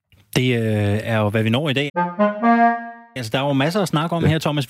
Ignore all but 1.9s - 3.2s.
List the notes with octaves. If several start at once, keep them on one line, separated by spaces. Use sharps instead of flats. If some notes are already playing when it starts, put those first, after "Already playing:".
F3
G#3
A#3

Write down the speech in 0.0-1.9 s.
Det øh, er jo, hvad vi når i dag.